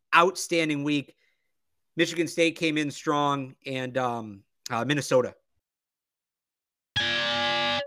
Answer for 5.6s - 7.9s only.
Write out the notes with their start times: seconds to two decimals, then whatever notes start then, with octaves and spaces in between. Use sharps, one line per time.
6.97 D5 G#5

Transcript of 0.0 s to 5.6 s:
outstanding week. Michigan State came in strong, and um, uh, Minnesota